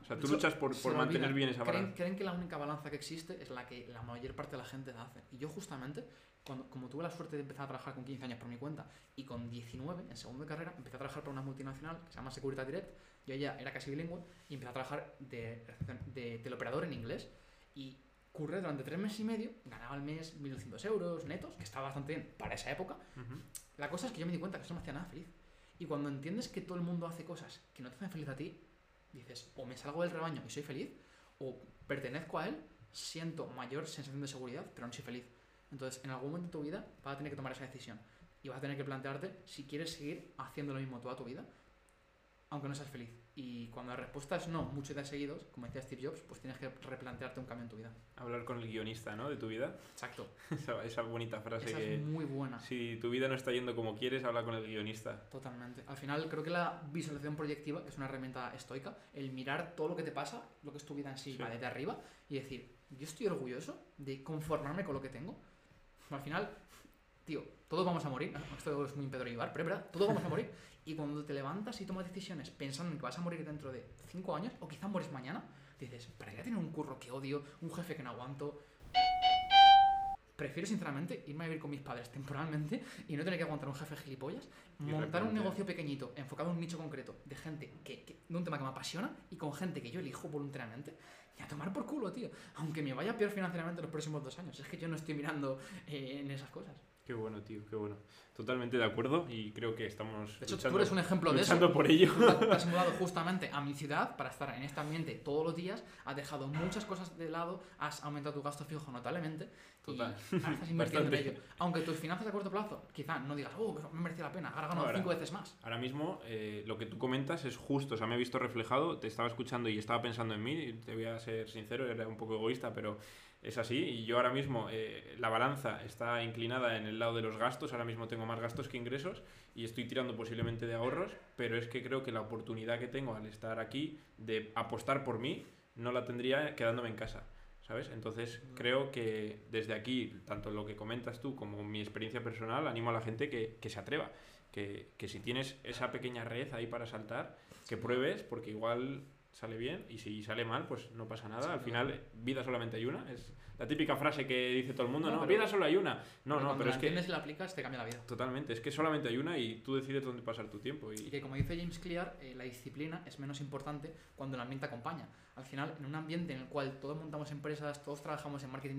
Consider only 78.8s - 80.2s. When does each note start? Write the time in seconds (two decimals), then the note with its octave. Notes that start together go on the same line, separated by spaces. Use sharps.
78.95 F#5
79.22 F#5
79.51 G5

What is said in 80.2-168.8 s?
Prefiero sinceramente irme a vivir con mis padres temporalmente y no tener que aguantar un jefe gilipollas, montar un negocio pequeñito, enfocado en un nicho concreto, de gente que, que- de un tema que me apasiona y con gente que yo elijo voluntariamente, y a tomar por culo, tío. Aunque me vaya peor financieramente los próximos dos años. Es que yo no estoy mirando eh, en esas cosas. Qué bueno, tío, qué bueno. Totalmente de acuerdo y creo que estamos De hecho, luchando, tú eres un ejemplo de eso. por ello. Te has mudado justamente a mi ciudad para estar en este ambiente todos los días, has dejado muchas cosas de lado, has aumentado tu gasto fijo notablemente Total. y ahora estás invirtiendo en Bastante. ello. Aunque tus finanzas a corto plazo, quizá no digas, oh, me merecía la pena, ahora gano Ahora. cinco veces más. Ahora mismo eh, lo que tú comentas es justo, o sea, me he visto reflejado, te estaba escuchando y estaba pensando en mí, y te voy a ser sincero, era un poco egoísta, pero es así, y yo ahora mismo eh, la balanza está inclinada en el lado de los gastos, ahora mismo tengo más gastos que ingresos y estoy tirando posiblemente de ahorros, pero es que creo que la oportunidad que tengo al estar aquí de apostar por mí no la tendría quedándome en casa. ¿Sabes? Entonces creo que desde aquí, tanto lo que comentas tú como mi experiencia personal, animo a la gente que, que se atreva. Que, que si tienes esa pequeña red ahí para saltar, que pruebes, porque igual sale bien y si sale mal, pues no pasa nada. Sí, Al claro. final, vida solamente hay una. Es la típica frase que dice todo el mundo, No, no, vida solo hay una. No, no, pero la es que... y la aplicas, te cambia la vida. Totalmente, es que solamente hay una y tú decides dónde pasar tu tiempo. Y Y, que como dice James Clear, eh, la disciplina es menos importante cuando el ambiente acompaña. Al final, en un ambiente en el cual todos montamos empresas, todos trabajamos en marketing